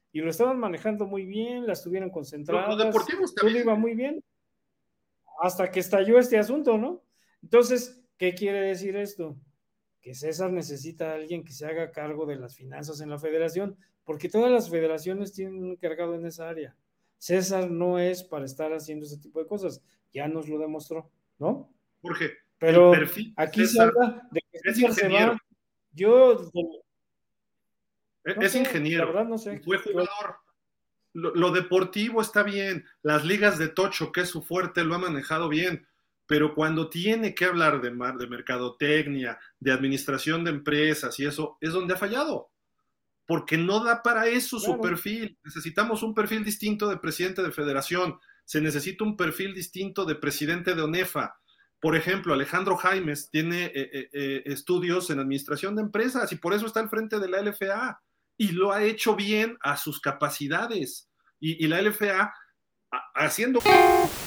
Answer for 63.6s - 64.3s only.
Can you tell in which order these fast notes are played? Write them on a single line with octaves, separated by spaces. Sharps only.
G#4 F#4 G5 F4